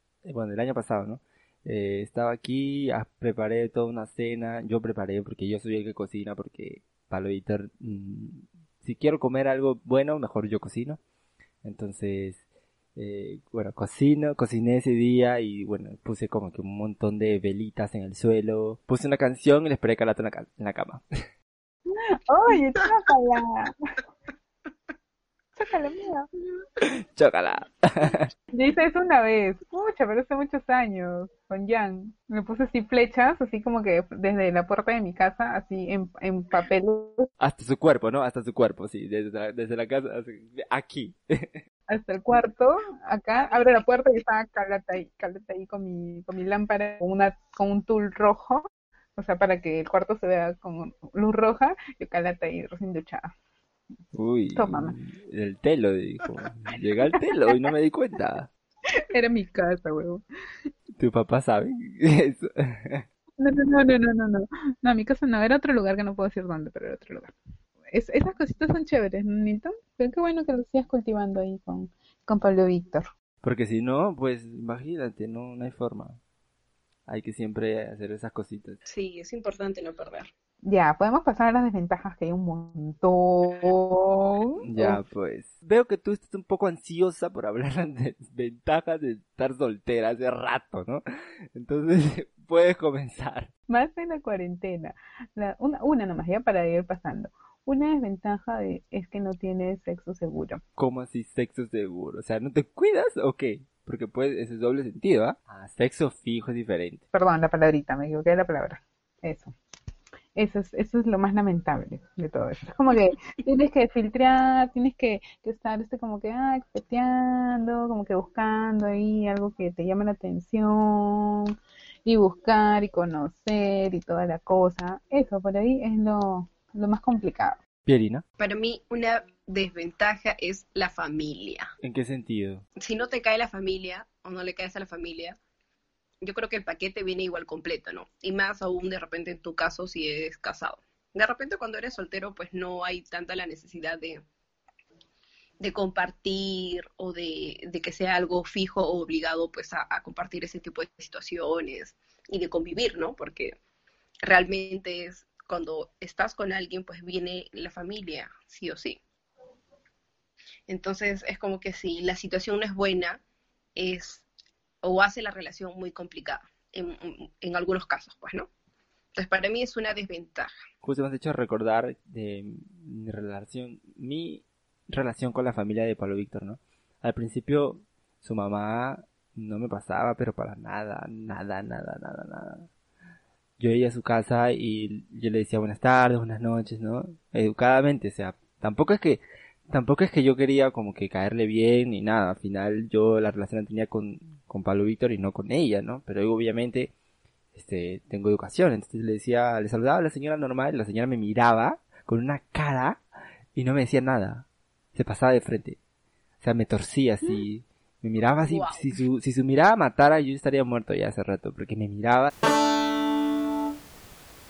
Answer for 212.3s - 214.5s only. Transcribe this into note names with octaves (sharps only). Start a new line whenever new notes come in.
A3 D4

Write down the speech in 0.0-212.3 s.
eh, bueno, el año pasado, ¿no? Eh, estaba aquí, ah, preparé toda una cena, yo preparé porque yo soy el que cocina, porque Palo Víctor, mm, si quiero comer algo bueno, mejor yo cocino. Entonces, eh, bueno, cocino, cociné ese día y bueno, puse como que un montón de velitas en el suelo, puse una canción y le esperé calato en la, en la cama. Oye, chócala. Chócala, mía. Chócala. Yo hice eso una vez, mucha, pero hace muchos años, con Jan. Me puse así flechas, así como que desde la puerta de mi casa, así en, en papel. Hasta su cuerpo, ¿no? Hasta su cuerpo, sí, desde la, desde la casa, así, aquí. Hasta el cuarto, acá, abre la puerta y estaba Calata ahí, Calata ahí con mi, con mi lámpara, con una, con un tul rojo, o sea, para que el cuarto se vea con luz roja, yo Calata ahí recién duchada. Uy, Tómame. el telo, dijo. Llega el telo y no me di cuenta. Era mi casa, huevo. Tu papá sabe eso. No, no, no, no, no, no, no. No, mi casa no, era otro lugar que no puedo decir dónde, pero era otro lugar. Es, esas cositas son chéveres, ¿no, Nilton? Pero qué bueno que lo sigas cultivando ahí con, con Pablo Víctor. Porque si no, pues imagínate, no, no hay forma. Hay que siempre hacer esas cositas. Sí, es importante no perder. Ya, podemos pasar a las desventajas, que hay un montón. Ya, pues. Veo que tú estás un poco ansiosa por hablar de ventajas de estar soltera hace rato, ¿no? Entonces, puedes comenzar. Más en la cuarentena. La, una, una nomás, ya para ir pasando. Una desventaja de, es que no tienes sexo seguro. ¿Cómo así sexo seguro? O sea, ¿no te cuidas o qué? Porque pues, ese es doble sentido, ¿ah? Ah, sexo fijo es diferente. Perdón, la palabrita, me equivoqué de la palabra. Eso. Eso es, eso es lo más lamentable de todo eso. Es como que tienes que filtrar, tienes que, que estar este como que, ah, expeteando, como que buscando ahí algo que te llame la atención, y buscar y conocer y toda la cosa. Eso por ahí es lo, lo más complicado. Pierina, Para mí, una desventaja es la familia. ¿en qué sentido? Si no te cae la familia o no le caes a la familia, yo creo que el paquete viene igual completo, ¿no? Y más aún de repente en tu caso si eres casado. De repente cuando eres soltero, pues no hay tanta la necesidad de, de compartir o de, de que sea algo fijo o obligado pues a, a compartir ese tipo de situaciones y de convivir, ¿no? Porque realmente es cuando estás con alguien, pues viene la familia, sí o sí. Entonces es como que si la situación no es buena, es o hace la relación muy complicada, en, en algunos casos, pues, ¿no? Entonces para mí es una desventaja. Justo me has hecho recordar de mi relación, mi relación con la familia de Pablo Víctor, ¿no? Al principio su mamá no me pasaba, pero para nada, nada, nada, nada, nada. Yo iba a su casa y yo le decía buenas tardes, buenas noches, ¿no? Educadamente, o sea, tampoco es que, tampoco es que yo quería como que caerle bien ni nada. Al final yo la relación la tenía con, con Pablo Víctor y no con ella, ¿no? Pero obviamente, este, tengo educación. Entonces le decía, le saludaba a la señora normal, la señora me miraba con una cara y no me decía nada. Se pasaba de frente. O sea, me torcía así, Me miraba así, Wow. si su, si su mirada matara, yo estaría muerto ya hace rato, porque me miraba